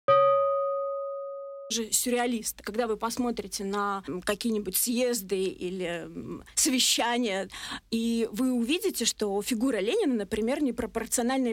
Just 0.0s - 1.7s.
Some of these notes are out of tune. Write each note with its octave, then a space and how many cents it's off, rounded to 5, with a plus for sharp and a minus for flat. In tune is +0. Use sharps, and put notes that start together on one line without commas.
C#5 +0 D#6 +0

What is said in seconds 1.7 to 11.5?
же сюрреалисты. Когда вы посмотрите на какие-нибудь съезды или совещания, и вы увидите, что фигура Ленина, например, непропорционально